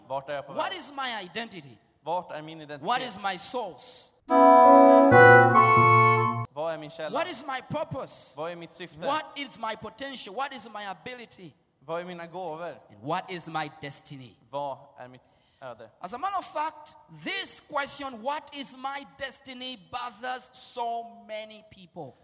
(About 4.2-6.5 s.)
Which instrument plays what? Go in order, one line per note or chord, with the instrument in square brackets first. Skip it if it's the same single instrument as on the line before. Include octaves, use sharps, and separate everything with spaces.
[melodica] B3 E4 [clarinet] C#4
[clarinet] C#4 [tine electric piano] C#5
[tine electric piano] A#2 [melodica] C4 F#4 [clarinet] B4
[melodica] F4 A4 [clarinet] C#6
[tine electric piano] A#2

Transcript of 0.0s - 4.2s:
Vart är jag på What väg? is my identity? Vart är min identitet? What is my source?